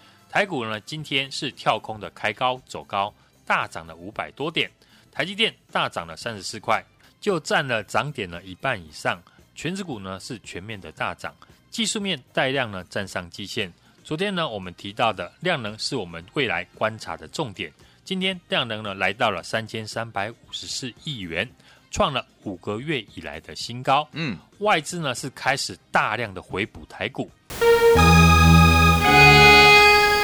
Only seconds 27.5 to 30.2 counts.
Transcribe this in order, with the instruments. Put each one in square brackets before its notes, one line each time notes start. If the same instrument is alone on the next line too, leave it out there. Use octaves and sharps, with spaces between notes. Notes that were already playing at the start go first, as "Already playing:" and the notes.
[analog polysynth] A#4
E2 G#5 D#6
[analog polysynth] D2 F#5 [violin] G#4
[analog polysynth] G#6